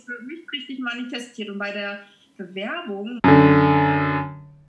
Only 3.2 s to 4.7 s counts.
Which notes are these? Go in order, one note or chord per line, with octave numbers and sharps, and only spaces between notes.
F#2 D3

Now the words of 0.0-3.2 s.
für mich richtig manifestiert. Und bei der Bewerbung,